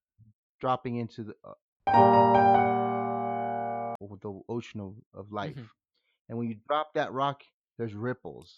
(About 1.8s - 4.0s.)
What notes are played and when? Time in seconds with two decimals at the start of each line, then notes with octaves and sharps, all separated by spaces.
1.87 G5
1.94 A#2 G3 A#5
2.13 A#5
2.35 G5
2.54 F#5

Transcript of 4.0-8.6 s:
the ocean of, of life, Mhm. and when you drop that rock, there's ripples,